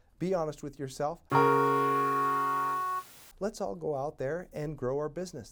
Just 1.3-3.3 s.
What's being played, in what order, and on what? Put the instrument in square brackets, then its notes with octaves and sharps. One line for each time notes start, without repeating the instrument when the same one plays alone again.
[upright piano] C#3 A#4 [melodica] F#4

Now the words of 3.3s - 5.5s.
Let's all go out there and grow our business.